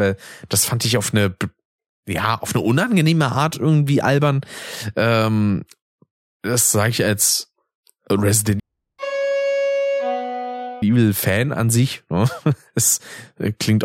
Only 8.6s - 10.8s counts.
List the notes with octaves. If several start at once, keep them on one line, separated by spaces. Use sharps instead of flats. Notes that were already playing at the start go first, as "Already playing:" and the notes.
C#5
B3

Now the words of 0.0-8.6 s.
weil das fand ich auf eine, ja, auf eine unangenehme Art irgendwie albern. Ähm, das sage ich als Resident